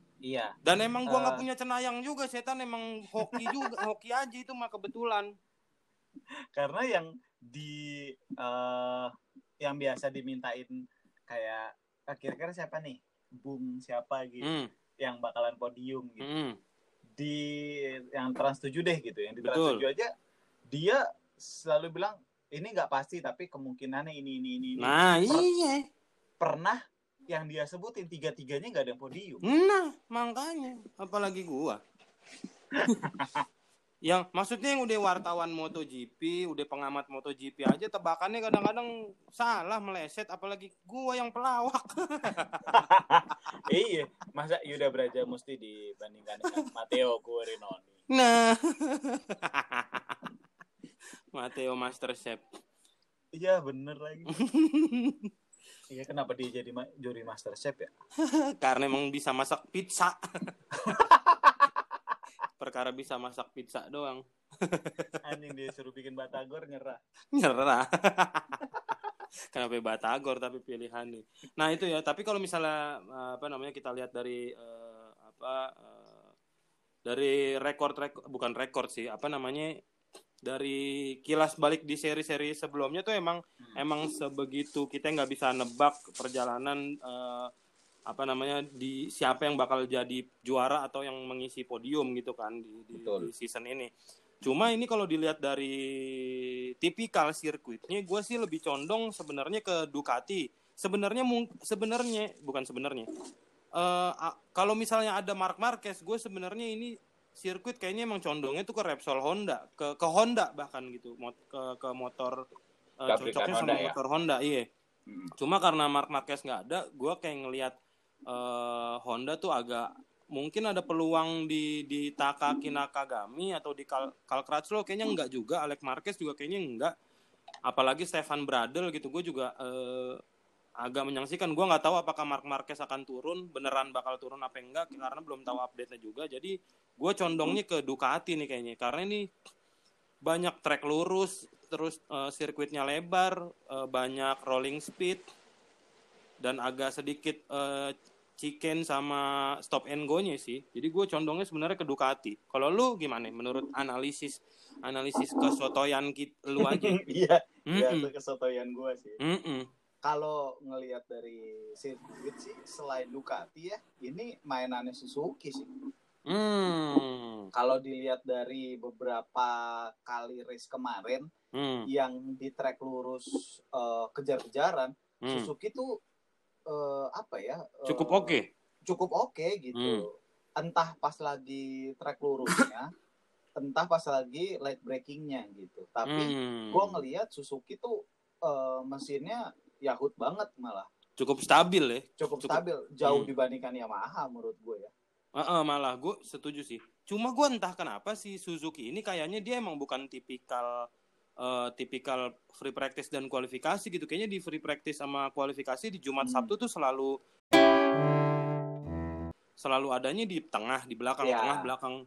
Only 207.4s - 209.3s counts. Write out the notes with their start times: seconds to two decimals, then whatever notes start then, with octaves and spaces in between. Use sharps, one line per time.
207.53 C#4 E4 G4
207.95 D3
208.85 E2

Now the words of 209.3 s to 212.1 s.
selalu adanya di tengah, di belakang, Iya. tengah, belakang.